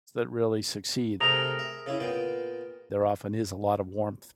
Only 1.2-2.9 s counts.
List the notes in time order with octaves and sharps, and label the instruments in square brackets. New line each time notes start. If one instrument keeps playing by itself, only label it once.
[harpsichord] C3 A3 G5 [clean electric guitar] G#4 A#4 A#5
[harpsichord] E5
C#3 C#4 E4
A#2 B3 G5